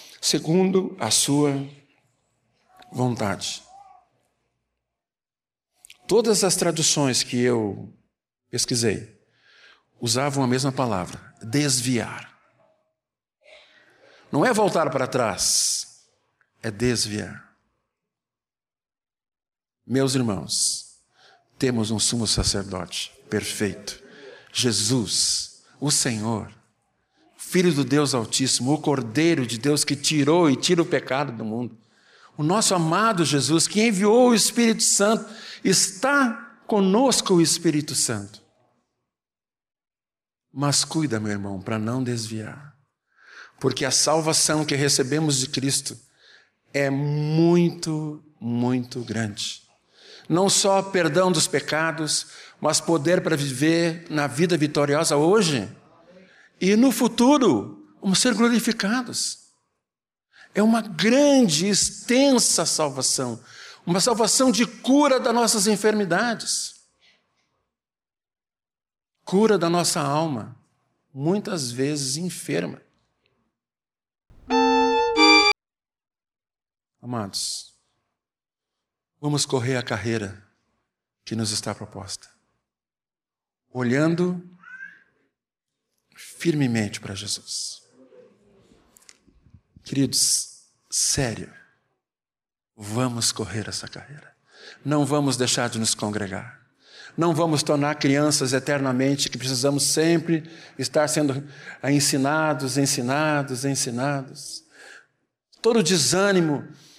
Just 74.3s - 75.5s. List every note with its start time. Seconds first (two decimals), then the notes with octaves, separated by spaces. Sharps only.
74.50 C4 A#4 A5
75.17 D#4 G#4 D6 D7